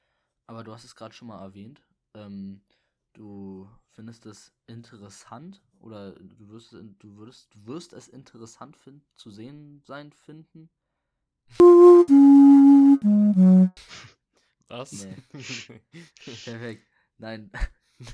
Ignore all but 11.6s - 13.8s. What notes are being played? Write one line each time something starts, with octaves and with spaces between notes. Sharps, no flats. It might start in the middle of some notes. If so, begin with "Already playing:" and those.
Already playing: F4
C#4
G#3
F#3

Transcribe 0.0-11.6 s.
aber du hast es gerade schon mal erwähnt. Ähm, du findest es interessant oder du wirst, du würdest, du wirst es interessant finden, zu sehen sein finden,